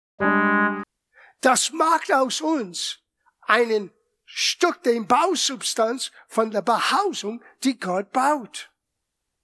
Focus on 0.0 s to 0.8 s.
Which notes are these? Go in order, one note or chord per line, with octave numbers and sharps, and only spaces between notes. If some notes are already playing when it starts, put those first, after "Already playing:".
G3 G#3 D4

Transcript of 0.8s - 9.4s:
Das macht aus uns einen Stück der Bausubstanz von der Behausung, die Gott baut.